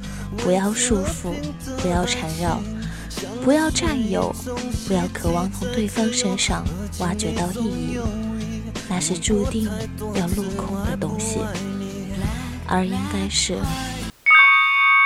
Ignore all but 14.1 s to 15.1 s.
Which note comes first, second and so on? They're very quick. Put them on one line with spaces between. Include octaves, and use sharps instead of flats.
C#7 D#6 G6 C#6